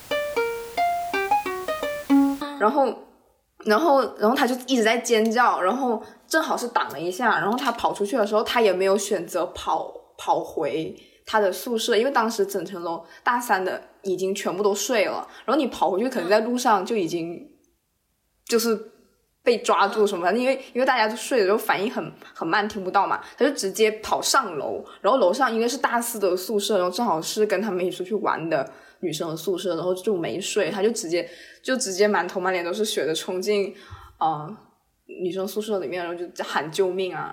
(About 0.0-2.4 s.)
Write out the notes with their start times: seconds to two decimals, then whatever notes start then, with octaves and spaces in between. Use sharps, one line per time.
0.11 D5
0.36 A#4
0.77 F5
1.13 G4
1.31 G#5
1.46 F#4
1.68 D#5
1.83 D5
2.10 C#4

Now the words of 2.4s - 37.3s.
然后，然后，然后他就一直在尖叫，然后正好是挡了一下，然后他跑出去的时候，他也没有选择跑跑回。他的宿舍，因为当时整层楼大三的已经全部都睡了，然后你跑回去，可能在路上就已经就是被抓住什么，因为因为大家都睡了，就反应很很慢，听不到嘛，他就直接跑上楼，然后楼上应该是大四的宿舍，然后正好是跟他们一起出去玩的女生的宿舍，然后就没睡，他就直接就直接满头满脸都是血的冲进啊。女生宿舍里面，然后就喊救命啊！